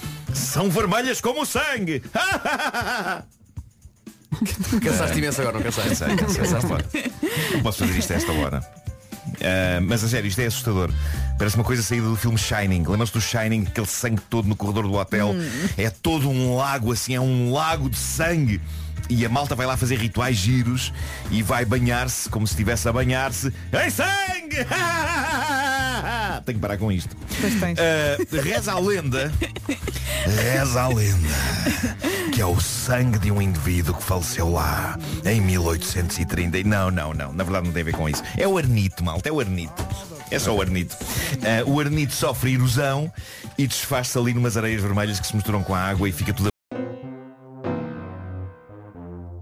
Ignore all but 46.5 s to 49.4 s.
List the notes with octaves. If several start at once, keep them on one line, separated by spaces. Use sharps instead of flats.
A#2 B3 C4
C3
B1 E3 A#3
F#2
G#2
F2